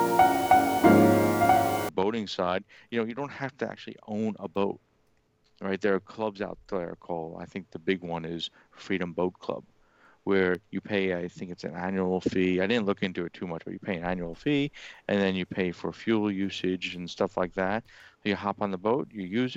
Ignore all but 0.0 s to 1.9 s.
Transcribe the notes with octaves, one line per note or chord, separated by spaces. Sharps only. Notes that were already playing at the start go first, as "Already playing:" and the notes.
Already playing: A#2 F3 A#4 A#5
F#5
F#5
G#2 F3 A#3 C#4 F5
F5
F#5